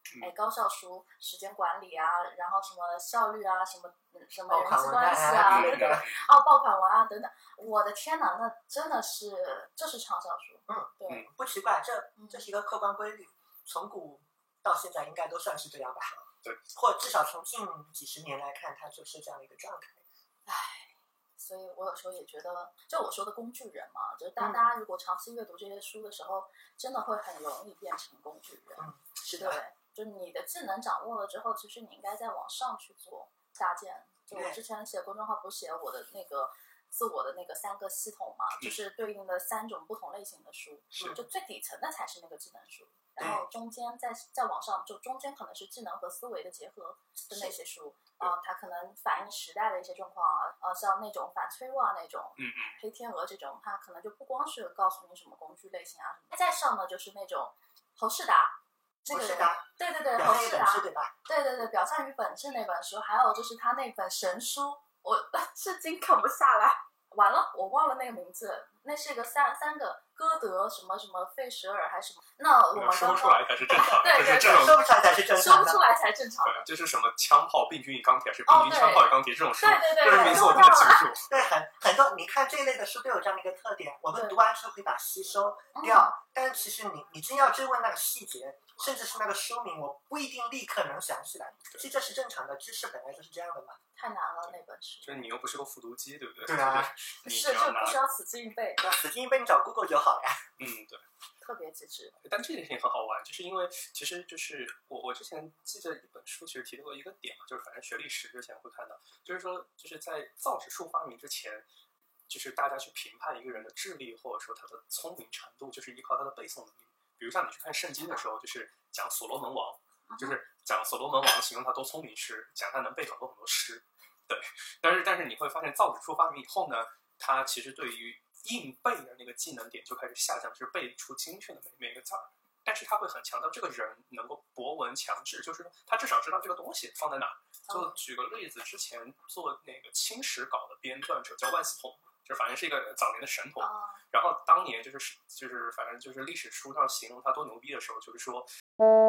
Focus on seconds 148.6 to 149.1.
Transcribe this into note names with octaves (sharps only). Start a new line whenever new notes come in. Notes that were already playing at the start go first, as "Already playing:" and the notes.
A3